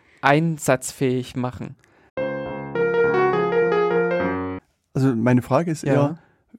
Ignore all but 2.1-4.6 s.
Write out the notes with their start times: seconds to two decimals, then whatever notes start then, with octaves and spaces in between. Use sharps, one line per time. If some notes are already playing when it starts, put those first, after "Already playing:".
2.17 C#2 C5
2.46 C#2
2.75 F3 A#4
2.94 A#4
3.04 C#2
3.14 F#4
3.33 F3 G#4
3.52 A#4
3.62 F3
3.72 G#4
3.91 F3 A#4
4.11 C5
4.20 F#2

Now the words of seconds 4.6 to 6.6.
also meine Frage ist Ja. eher,